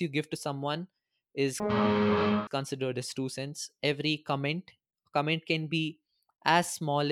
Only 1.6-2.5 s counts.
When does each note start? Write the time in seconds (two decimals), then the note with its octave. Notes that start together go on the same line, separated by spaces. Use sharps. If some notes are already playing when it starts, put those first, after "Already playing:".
Already playing: G#3
1.70 A#2
1.77 G#2
2.08 F#2
2.17 G#2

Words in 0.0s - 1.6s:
you give to someone is